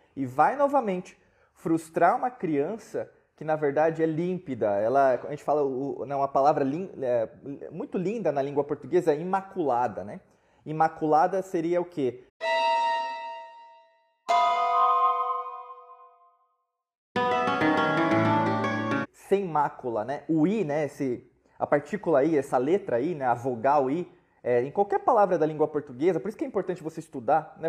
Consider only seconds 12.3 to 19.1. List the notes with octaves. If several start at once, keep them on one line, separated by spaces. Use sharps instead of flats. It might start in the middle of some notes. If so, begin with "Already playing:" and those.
E5 A#5
B4 F5 F#5 B5 C6 D#6
B3
E5
C#4
D#3
C#4
E3
A2
D4
G4
C#5
C#3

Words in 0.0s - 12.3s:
E vai novamente frustrar uma criança que na verdade é límpida. Ela, a gente fala o, né, uma palavra é, muito linda na língua portuguesa, é imaculada, né? Imaculada seria o quê?